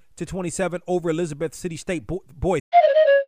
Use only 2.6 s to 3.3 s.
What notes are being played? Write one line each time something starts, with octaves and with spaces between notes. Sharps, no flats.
F5
D#5
C#5
D#5
C#5